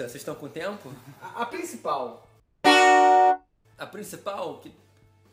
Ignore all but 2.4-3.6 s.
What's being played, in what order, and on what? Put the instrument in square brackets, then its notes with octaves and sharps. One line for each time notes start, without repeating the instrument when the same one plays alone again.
[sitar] D4 F#4 A#4